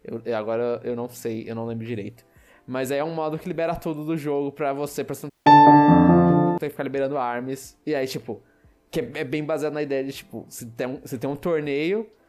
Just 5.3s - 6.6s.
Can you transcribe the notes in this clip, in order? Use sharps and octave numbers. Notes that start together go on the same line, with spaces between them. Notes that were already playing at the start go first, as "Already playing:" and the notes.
D3 A5
D3
F2
F3
D3